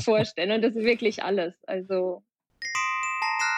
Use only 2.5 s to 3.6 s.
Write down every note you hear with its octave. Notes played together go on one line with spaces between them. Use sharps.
A#6 C7
C6 D#6 B6 C7 D7 E7
E7
A5 A#5 A#6 C7
F6 F#6 A#6 C7 E7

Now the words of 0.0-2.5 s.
vorstellen. Und das ist wirklich alles. Also